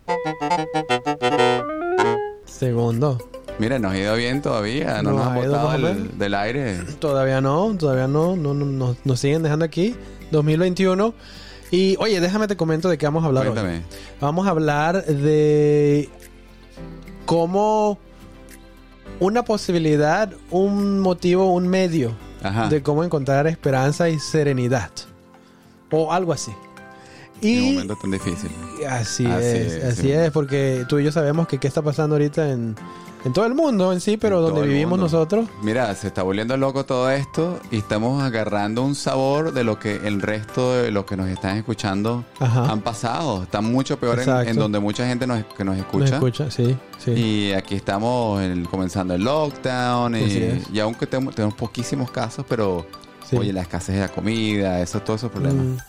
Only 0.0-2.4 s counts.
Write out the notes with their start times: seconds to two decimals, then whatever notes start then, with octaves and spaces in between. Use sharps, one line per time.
0.09 F3 B4
0.25 D#3
0.41 D3
0.50 F3
0.57 D#3
0.74 D#3
0.90 B2
1.06 D3
1.22 B2
1.30 D3 B4
1.38 B2 A#4
1.59 D4
1.69 D#4
1.81 F4
1.92 F#4
1.98 G#2
2.03 A#2 G#4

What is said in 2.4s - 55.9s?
Segundo. Mira, nos ha ido bien todavía. No Nos nos, ha botado del, aire. Todavía no, todavía no. no, no, no, nos siguen dejando aquí. 2021. Y oye, déjame te comento de qué vamos a hablar hoy. Vamos a hablar de cómo una posibilidad, un motivo, un medio Ajá. de cómo encontrar esperanza y serenidad. O algo así. En un momento tan difícil. así, Así es, es, así sí. es, porque tú y yo sabemos que qué está pasando ahorita en, en todo el mundo en sí, pero En donde vivimos nosotros. Mira, se está volviendo loco todo esto y estamos agarrando un sabor de lo que el resto de los que nos están escuchando Ajá. han pasado. Está mucho peor en, donde mucha gente nos, que nos ¿Me escucha. escucha? Sí, sí. Y aquí estamos en- comenzando el lockdown y, aunque tenemos, tenemos poquísimos casos, pero Sí. oye, la escasez de la comida, eso, todos esos problemas.